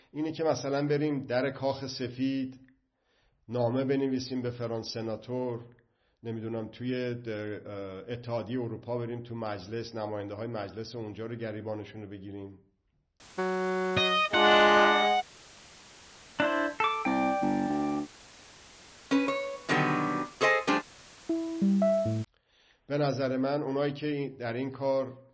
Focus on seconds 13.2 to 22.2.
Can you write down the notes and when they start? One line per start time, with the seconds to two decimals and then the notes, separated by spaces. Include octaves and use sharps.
13.38 F#3
13.97 D#5
14.34 G#3 D4 F4 D#5 F#5
16.40 D4 E4 C5
16.80 A4 D6
17.05 C2 D5 G5
17.41 G1
17.69 D2
19.11 C#4 B4
19.28 C#5
19.69 B2 D3 D#3 F#3 G3 B3
20.41 G#4 A4 C5 D#5 G#5
20.67 F3 G3 A3 D4 G#4 C5
21.29 E4
21.62 G3
21.82 E5
22.05 A2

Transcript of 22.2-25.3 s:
به نظر من اونایی که در این کار